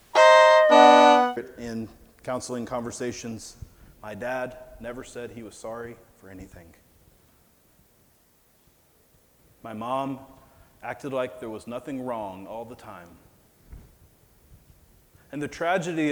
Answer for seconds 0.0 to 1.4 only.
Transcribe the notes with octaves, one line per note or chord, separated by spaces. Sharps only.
C5 D#5 A#5
B3 D4 F#5